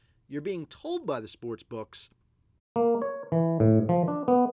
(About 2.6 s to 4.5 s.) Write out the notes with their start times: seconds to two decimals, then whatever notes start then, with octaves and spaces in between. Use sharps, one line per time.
2.76 A#3
3.02 C#5
3.32 E3
3.60 A2
3.89 F3
4.08 D4
4.28 B3